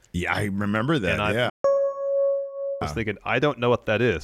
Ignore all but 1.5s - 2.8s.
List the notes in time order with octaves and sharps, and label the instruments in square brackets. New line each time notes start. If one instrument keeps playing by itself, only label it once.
[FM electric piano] C#5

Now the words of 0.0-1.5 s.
Yeah, I remember that. and I yeah.